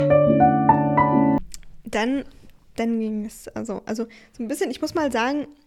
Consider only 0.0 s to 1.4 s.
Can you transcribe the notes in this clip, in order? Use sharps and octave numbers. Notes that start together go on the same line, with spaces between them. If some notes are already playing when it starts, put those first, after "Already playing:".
Already playing: D3 C#5
D5
A3 C#4 E4
F#5
D3 A5
B5
A3 C#4 E4